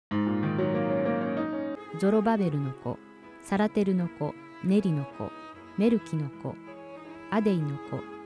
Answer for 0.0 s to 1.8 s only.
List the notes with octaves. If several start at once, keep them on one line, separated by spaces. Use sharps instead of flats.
G#2
A#2
D#3
F#3
A#3
C#4
A#3
C#4
D#4
C#4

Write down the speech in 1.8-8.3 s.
ゾロバベルの子、サラテルの子、ネリの子、メルキの子、アデイの子、